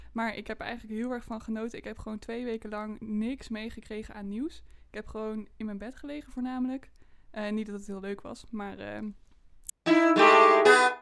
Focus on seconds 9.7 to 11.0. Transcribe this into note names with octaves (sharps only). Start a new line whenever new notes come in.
D#4 E4
G#3 A3 G4
B3 G#4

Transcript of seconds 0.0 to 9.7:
Maar ik heb er eigenlijk heel erg van genoten. Ik heb gewoon twee weken lang niks meegekregen aan nieuws. Ik heb gewoon in mijn bed gelegen voornamelijk. Eh, niet dat het heel leuk was, maar eh,